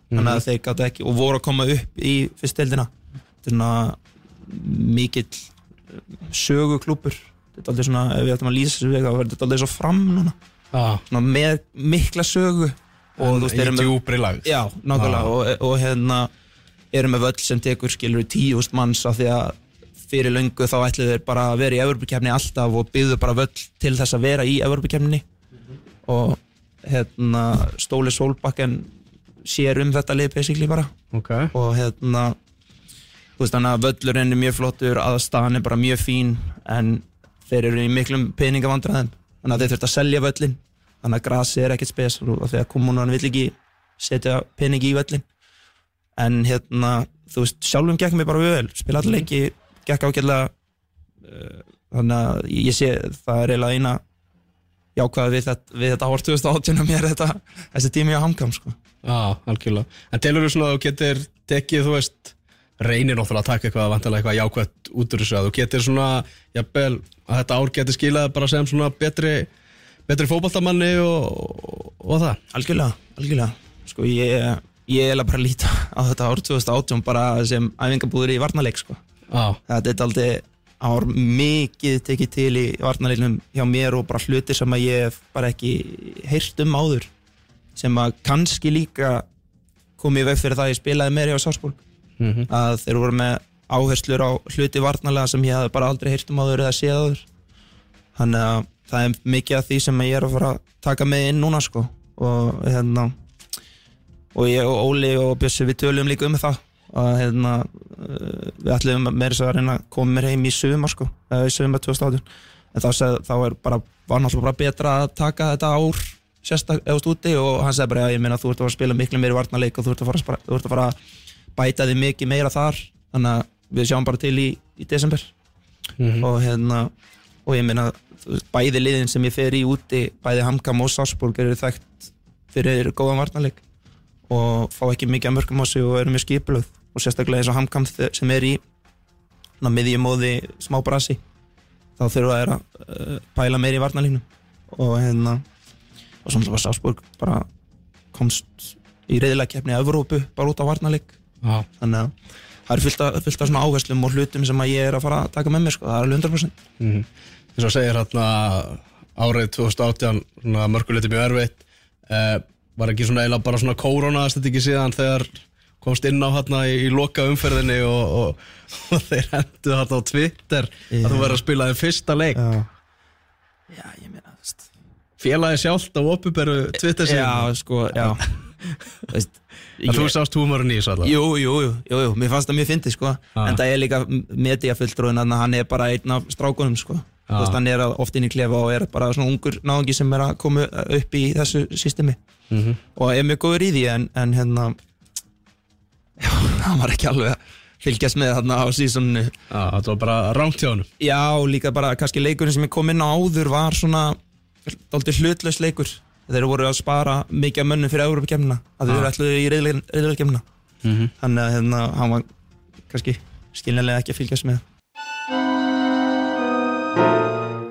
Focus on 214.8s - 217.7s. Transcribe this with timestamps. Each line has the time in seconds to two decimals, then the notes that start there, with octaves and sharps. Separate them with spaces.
214.96 A5 F#6
215.30 G#2 C3 C4 F#5 B5 G6
216.38 B3 D#6
216.96 A#2 F3 F#3 A3